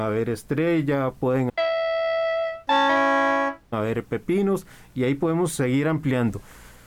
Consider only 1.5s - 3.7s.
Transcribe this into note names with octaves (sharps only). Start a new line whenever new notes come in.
E5
C#4 A5
E4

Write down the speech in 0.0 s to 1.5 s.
haber estrella, pueden